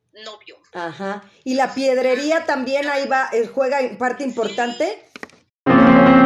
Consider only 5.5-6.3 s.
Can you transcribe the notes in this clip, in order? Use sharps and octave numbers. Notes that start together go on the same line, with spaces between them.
C#3 F3 A#3 C4
C#4
C4
C#4
C4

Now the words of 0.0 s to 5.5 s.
novio. Ajá. ¿Y la piedrería también ahí va, eh, juega parte importante?